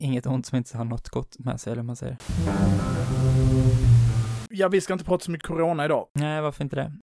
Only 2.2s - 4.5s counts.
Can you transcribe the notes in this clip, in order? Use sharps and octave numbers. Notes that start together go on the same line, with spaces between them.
F2
E3
G2
D3 F3
C3 G3
A2 E3
F2 C3
F2
A2
A#2
A#2
A2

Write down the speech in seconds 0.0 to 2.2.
Inget ont som inte har något gott med sig, eller man säger.